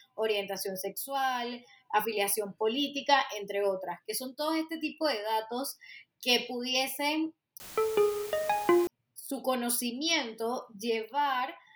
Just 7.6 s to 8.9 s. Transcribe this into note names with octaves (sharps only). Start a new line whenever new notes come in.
A4
G#4
D#5
G#5
F4